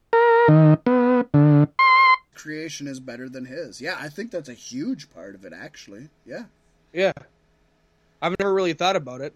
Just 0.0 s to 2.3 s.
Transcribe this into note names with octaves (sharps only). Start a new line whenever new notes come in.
A#4
D#3
B3
D3
C6